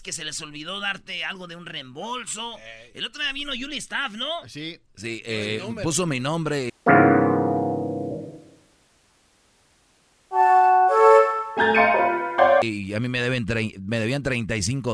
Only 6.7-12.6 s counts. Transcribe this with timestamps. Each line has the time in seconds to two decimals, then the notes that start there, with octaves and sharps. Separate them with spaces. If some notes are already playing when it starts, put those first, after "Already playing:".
6.86 G#2 C#3 E3 F3 A#3 B3
10.33 F#4 A5
10.89 A4 C#5
11.57 A3 G#5 A#5 G6 A6
11.75 D#5 F5 C6 C#7 D#7
11.94 F4 B4
12.38 C#5 D5 F5 F#5 C6 G6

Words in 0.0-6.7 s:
que se les olvidó darte algo de un reembolso. El otro día vino Julie Staff, ¿no? Sí. Sí, eh, puso mi nombre